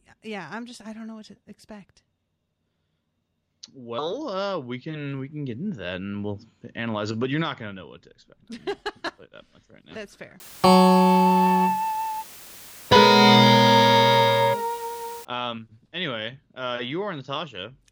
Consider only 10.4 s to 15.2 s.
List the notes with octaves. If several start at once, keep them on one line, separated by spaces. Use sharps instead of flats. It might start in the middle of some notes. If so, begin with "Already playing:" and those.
F#3 A5
G#3 B3 A#4 C#5 B5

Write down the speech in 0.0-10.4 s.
yeah, I'm just I don't know what to expect. Well, uh, we can we can get into that and we'll analyze it, but you're not going to know what to expect. I'm play that much right now. That's fair.